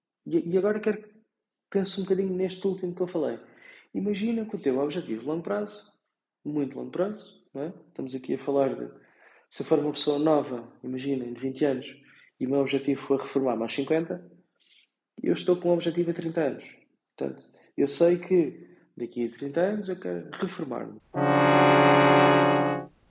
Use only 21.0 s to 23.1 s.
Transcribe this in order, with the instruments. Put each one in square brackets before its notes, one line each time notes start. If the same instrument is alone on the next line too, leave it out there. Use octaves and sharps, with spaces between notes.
[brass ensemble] C#3 F3 F#3 D4 F#4 G#4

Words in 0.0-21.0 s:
e, agora quero que pense um bocadinho neste último que eu falei. Imagina que o teu objetivo de longo prazo, muito longo prazo, é? estamos aqui a falar de se for uma pessoa nova, imaginem, de 20 anos, e o meu objetivo for reformar mais 50, eu estou com um objetivo a 30 anos. Portanto, Eu sei que daqui a 30 anos eu quero reformar-me.